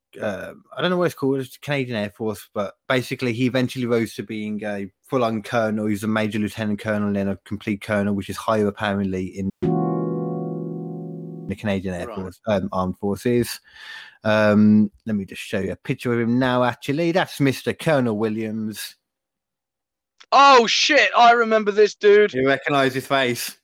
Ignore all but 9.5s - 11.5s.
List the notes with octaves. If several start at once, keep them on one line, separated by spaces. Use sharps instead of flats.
E3 G#3 A#3 C#4 F4 F#4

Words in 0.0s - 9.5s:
uh, I don't know what it's called, it's Canadian Air Force, but basically he eventually rose to being a full on colonel. He's a major lieutenant colonel and then a complete colonel, which is higher apparently in